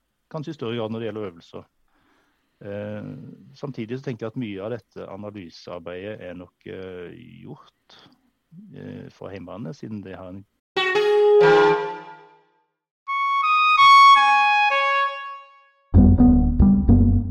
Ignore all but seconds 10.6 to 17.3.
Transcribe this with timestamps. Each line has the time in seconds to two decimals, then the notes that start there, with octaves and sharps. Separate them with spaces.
10.76 F#4
10.95 G#4
11.41 D#3 F3
13.09 C#6
13.43 D#6
13.78 C#6
14.17 G#5
14.71 C#5
15.94 F#1 F2 G3 B3
16.18 D1 D2 B3
16.59 C#2 G3
16.88 F1 F#2 A#3 B3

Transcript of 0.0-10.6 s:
kanskje i større grad når det gjelder øvelser. Eh, samtidig så tenker jeg at mye av dette analysearbeidet er nok eh, gjort eh, fra Heimevernet, siden de har en